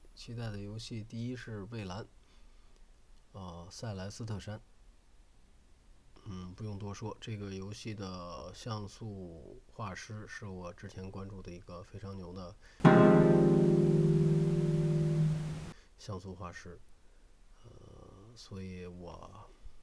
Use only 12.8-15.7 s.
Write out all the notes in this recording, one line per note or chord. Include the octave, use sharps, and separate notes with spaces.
D#3 F3 G3 G#3 C4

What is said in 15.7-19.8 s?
像素画师，呃，所以我。